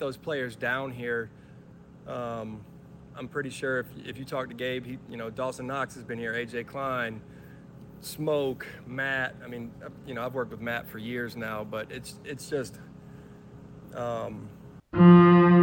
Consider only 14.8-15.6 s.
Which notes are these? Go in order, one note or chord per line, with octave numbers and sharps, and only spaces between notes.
F3